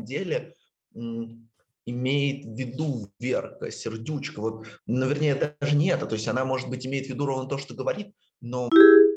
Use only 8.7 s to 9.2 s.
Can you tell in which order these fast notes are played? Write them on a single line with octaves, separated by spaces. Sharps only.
E4 G4 G#4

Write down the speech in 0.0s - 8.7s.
деле имеет в виду Верка, Сердючка, вот, ну, вернее, даже не это, то есть она, может быть, имеет в виду ровно то, что говорит, но